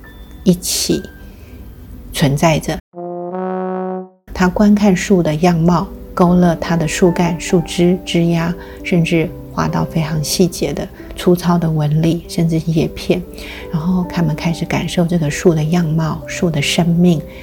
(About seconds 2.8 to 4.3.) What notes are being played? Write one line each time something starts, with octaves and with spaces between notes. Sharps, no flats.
F3
F#3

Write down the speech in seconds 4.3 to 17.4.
他观看树的样貌，勾勒它的树干、树枝、枝丫，甚至画到非常细节的粗糙的纹理，甚至叶片。然后他们开始感受这个树的样貌、树的生命，